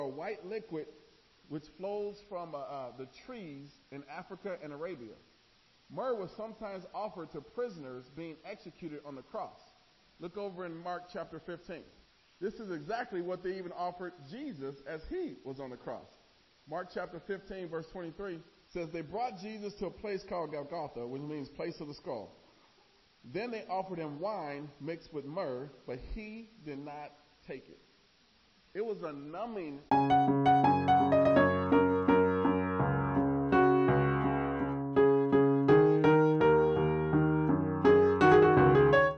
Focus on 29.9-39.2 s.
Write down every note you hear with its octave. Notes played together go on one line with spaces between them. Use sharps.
C#3 G#5
F#5
C#3
F#5
F#2 G#5
F#5
C#3
D#5
D#5
F#2 C#5
F#2 A#4
F#2 A#4
F#2
C#2
C#3
C#3 F#4
C#2
C#3
C#3
C#3 G#4
C#3 G#4
D#3 G#4
D#3 A#4
D#2 A#4
D#2
D#3
F#2
F#2 G#4
D#3 F#4
G#4
F#4
C#2 F#4
G#4
C#5